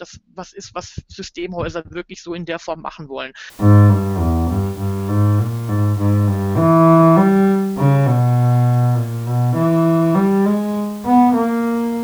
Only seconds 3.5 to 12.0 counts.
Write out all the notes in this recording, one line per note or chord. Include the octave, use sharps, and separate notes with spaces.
G#2
G2
E2
G2
G2
G#2
A#2
G#2
G#2
G2
E3
G3
C#3
B2
A#2
B2
E3
G3
G#3
B3
A#3